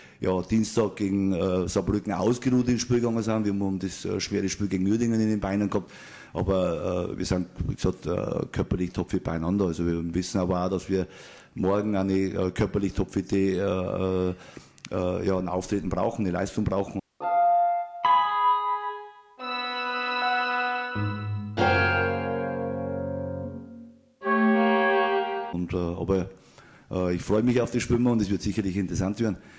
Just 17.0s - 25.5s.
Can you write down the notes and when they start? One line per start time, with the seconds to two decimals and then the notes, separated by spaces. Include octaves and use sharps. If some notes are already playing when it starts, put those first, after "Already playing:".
17.20 F5 A5 D#6
18.05 G#4 B5
19.40 B3 B5 E6
20.22 F#5
20.96 G#2
21.57 F#2 C#3 A#3 C5 C#5 G5
24.23 A3 G4 C#5
24.58 A#3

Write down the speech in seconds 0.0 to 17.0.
ja, Dienstag gegen äh, Saarbrücken ausgeruht ins Spiel gegangen sind. Wir haben das äh, schwere Spiel gegen Nürdingen in den Beinen gehabt. Aber äh, wir sind, wie gesagt, äh, körperlich topfit beieinander. Also wir wissen aber auch, dass wir morgen eine äh, körperlich topfitte äh, äh, ja, ein Auftreten brauchen, eine Leistung brauchen.